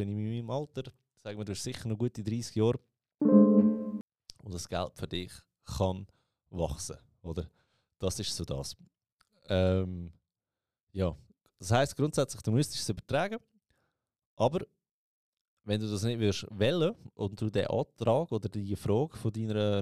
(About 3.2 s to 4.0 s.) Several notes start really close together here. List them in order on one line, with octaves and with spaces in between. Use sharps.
D4 A3 C5 G#3